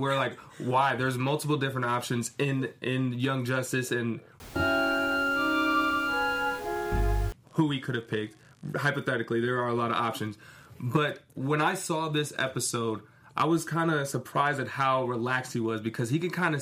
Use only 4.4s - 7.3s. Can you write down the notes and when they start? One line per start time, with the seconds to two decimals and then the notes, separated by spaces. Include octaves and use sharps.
4.56 C#4 E4 F#4 G5 F6
5.33 D#4 D6
6.08 B4 G#5
6.59 F4 G#4
6.92 G1